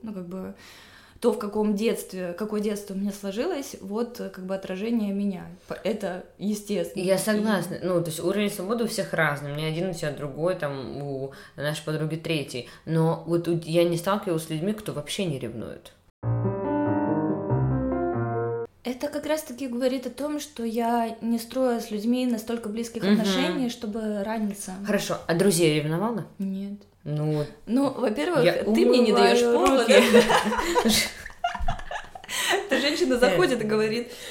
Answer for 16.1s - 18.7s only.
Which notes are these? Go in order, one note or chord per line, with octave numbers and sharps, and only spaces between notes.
A#1
G3
D4
G#2
D#3
G3
C2
C4
F4
A#2
A#3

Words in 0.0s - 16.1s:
ну, как бы то, в каком детстве, какое детство у меня сложилось, вот э, как бы отражение меня. Это естественно. Я согласна. Ну, то есть уровень свободы у всех разный. У меня один, у тебя другой, там у нашей подруги третий. Но вот я не сталкивалась с людьми, кто вообще не ревнует.